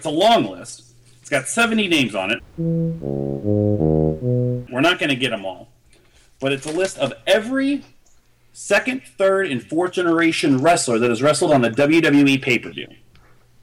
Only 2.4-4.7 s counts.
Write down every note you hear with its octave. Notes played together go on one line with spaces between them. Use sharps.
E3
C#2
G#2
D#2
B2